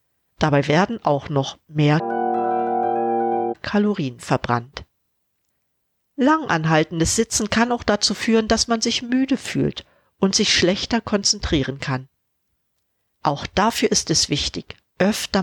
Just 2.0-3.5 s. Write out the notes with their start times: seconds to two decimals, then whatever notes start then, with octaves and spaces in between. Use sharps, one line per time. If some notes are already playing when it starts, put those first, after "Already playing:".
Already playing: A#2 G3
2.10 F#5
2.34 A#2 G3 E5
2.44 F#5
2.51 G5
2.59 F5
2.66 F#5
2.83 A#2 G3 G5
2.95 G#5
3.08 G5
3.20 F#5
3.32 G3 G5
3.37 A#2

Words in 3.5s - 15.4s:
Kalorien verbrannt. Langanhaltendes Sitzen kann auch dazu führen, dass man sich müde fühlt und sich schlechter konzentrieren kann. Auch dafür ist es wichtig, öfter